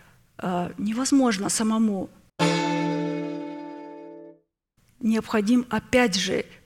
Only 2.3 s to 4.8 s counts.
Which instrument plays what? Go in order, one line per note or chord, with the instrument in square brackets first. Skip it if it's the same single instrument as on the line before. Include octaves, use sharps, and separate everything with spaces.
[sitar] E3 D4 A4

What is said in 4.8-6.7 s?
Необходим, опять же,